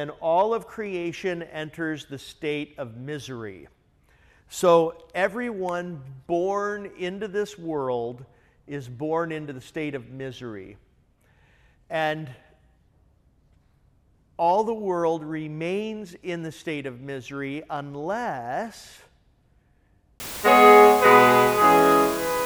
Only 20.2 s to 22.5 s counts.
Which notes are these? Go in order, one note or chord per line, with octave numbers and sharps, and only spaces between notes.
G#3 B3 G#4 C#5
B2 G#3 B3 G#4 B4
E3 G#3 C#4 G#4
B4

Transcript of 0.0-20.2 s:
then all of creation enters the state of misery. So everyone born into this world is born into the state of misery. And all the world remains in the state of misery unless